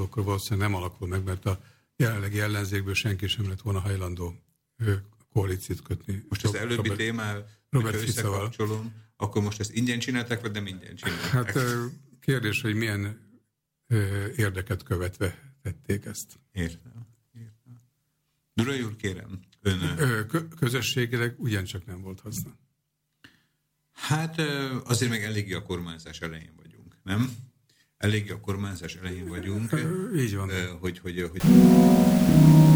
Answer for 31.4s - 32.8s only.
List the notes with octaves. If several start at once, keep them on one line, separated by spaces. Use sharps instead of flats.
E3 F#3 G#3 A#3 B3
D#3 E3 C#4 D#4 E4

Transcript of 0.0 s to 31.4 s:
akkor valószínűleg nem alakul meg, mert a jelenlegi ellenzékből senki sem lett volna hajlandó koalíciót kötni. Most az előbbi Robert, témál, Robert összekapcsolom, akkor most ezt ingyen csinálták, vagy nem ingyen csinálták? Hát kérdés, hogy milyen érdeket követve tették ezt. Értem. Értem. Durai úr, kérem, ön... Közösségileg ugyancsak nem volt haszna. Hát azért meg eléggé a kormányzás elején vagyunk, nem? Eléggé a kormányzás elején vagyunk. Így van. Hogy, hogy, hogy